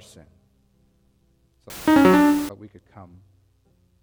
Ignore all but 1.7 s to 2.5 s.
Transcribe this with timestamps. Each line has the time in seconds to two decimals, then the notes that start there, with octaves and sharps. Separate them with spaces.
1.87 D#4
1.96 C#4
2.05 F#3
2.13 D4